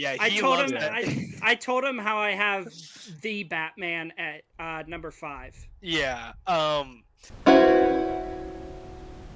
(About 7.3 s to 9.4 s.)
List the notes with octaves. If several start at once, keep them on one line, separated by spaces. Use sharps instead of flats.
C#4 E4 F#4 B4 C5